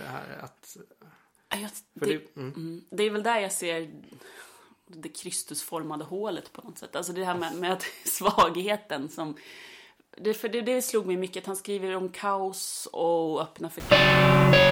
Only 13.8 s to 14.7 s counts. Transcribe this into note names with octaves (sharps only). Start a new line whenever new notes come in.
C#3 F#3 D5
C#5